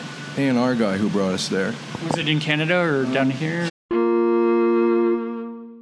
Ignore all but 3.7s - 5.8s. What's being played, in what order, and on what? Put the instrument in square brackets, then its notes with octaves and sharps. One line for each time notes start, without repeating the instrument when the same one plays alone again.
[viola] A#3 [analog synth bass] F4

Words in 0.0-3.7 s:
A&R guy who brought us there. Was it in Canada or down here?